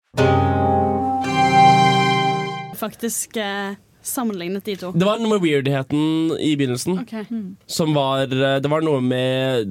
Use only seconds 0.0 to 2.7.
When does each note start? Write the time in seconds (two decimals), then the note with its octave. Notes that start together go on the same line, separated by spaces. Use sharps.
0.17 F#2 C3 G#3 C4 C#4
1.24 C3 D#3 F#3 G4 G5 C6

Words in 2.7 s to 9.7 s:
faktisk eh, sammenlignet de to? Det var noe med weirdheten i begynnelsen. Ok. Som var eh, Det var noe med